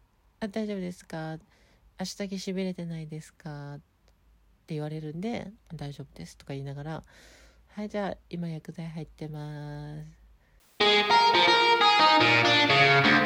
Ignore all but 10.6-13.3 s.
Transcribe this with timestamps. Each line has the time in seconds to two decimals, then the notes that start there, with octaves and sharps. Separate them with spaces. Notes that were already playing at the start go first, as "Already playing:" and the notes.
10.81 G#3
11.11 A#4
11.35 F3
11.48 A#4
11.81 G#4
11.99 D#4
12.21 A#2
12.45 D4
12.70 C#3
13.04 D2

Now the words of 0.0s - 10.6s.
あ大丈夫ですか？足先しびれてないですか？って言われるんで大丈夫ですとか言いながらはい、じゃあ、今薬剤入ってます。